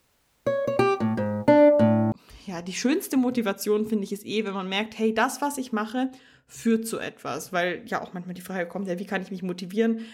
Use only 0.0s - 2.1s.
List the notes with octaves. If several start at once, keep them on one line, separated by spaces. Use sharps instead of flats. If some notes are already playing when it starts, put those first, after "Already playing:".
C#5
C#5
G4
A2
G#2
D4
A2